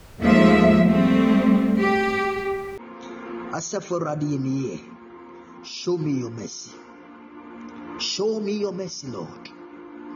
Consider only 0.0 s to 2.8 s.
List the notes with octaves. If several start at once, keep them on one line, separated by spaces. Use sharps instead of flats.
D#2 F3 G#3 A3 E5
G3 A3 C4
G4